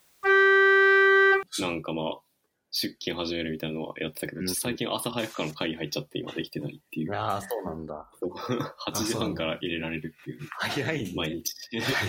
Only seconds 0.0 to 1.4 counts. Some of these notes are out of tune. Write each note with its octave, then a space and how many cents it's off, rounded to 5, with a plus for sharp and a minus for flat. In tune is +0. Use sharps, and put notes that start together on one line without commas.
G4 -10